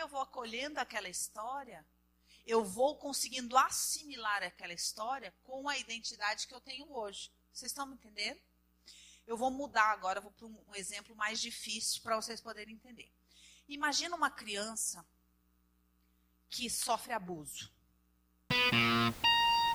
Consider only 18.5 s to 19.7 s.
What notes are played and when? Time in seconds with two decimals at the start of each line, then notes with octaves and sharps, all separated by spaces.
18.51 B3
18.72 A#2
19.24 A#5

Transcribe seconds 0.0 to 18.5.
eu vou acolhendo aquela história, eu vou conseguindo assimilar aquela história com a identidade que eu tenho hoje. Vocês estão me entendendo? Eu vou mudar agora, vou para um exemplo mais difícil para vocês poderem entender. Imagina uma criança que sofre abuso.